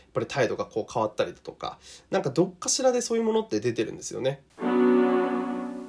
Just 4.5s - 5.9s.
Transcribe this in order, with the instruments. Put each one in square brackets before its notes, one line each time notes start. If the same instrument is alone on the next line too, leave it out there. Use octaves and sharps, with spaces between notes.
[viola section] F#3 B3 C#4 D4 F#4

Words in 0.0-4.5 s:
ぱり態度がこう変わったりだとか、なんかどっかしらでそういうものって出てるんですよね。